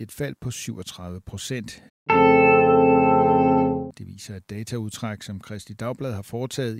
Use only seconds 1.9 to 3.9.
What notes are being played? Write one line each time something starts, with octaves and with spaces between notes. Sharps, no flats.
F2 C#3 A3 C4 A4